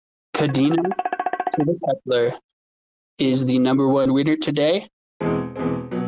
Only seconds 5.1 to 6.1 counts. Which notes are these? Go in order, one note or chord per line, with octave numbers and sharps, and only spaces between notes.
E2 B2 G#3 C4
E2 B2 G#3 C4
B2 F#3